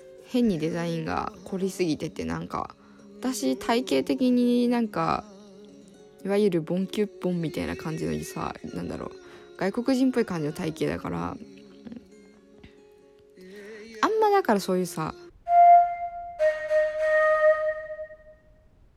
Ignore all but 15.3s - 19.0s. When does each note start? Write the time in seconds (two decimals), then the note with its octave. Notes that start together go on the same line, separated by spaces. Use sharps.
15.48 F5
16.39 D#5
16.69 D#5
17.00 D#5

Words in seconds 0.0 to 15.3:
変にデザインが凝りすぎててなんか私体型的になんかいわゆるボンキュッボンみたいな感じのさなんだろう外国人っぽい感じの体型だからあんまだからそういうさ